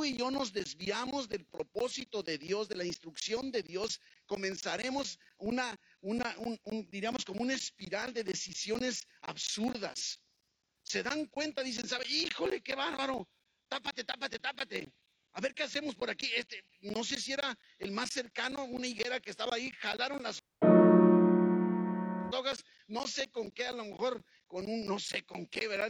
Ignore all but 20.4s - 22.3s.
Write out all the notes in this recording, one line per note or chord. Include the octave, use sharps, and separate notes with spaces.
F3 F#3 A3 D#4